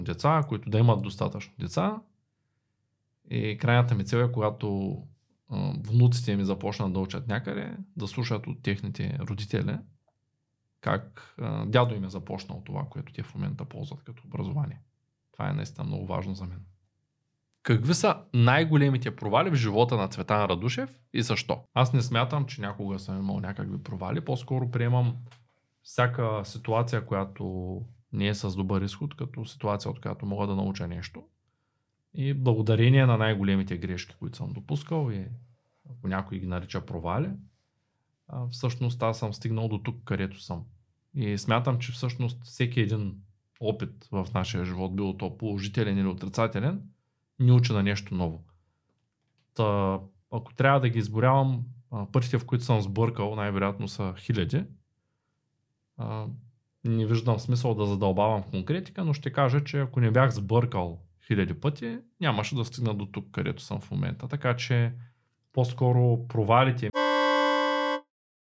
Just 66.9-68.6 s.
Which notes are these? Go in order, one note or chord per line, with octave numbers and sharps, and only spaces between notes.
D4 C5 B5 C#6